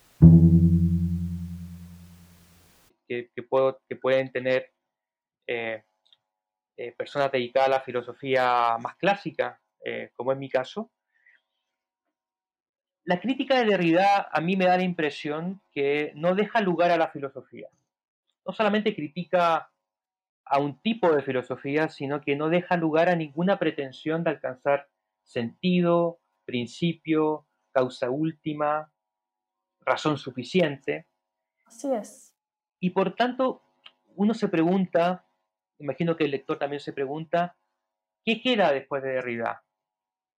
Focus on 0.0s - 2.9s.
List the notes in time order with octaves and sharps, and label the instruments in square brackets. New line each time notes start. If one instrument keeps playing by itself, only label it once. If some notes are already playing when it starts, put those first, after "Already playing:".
[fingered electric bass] F2 E3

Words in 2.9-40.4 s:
que, puedo, pueden tener personas dedicadas a la filosofía más clásica, como es mi caso. La crítica de Derrida a mí me da la impresión que no deja lugar a la filosofía. No solamente critica a un tipo de filosofía, sino que no deja lugar a ninguna pretensión de alcanzar sentido, principio, causa última, razón suficiente. Así es. Y por tanto, uno se pregunta, imagino que el lector también se pregunta, ¿qué queda después de Derrida?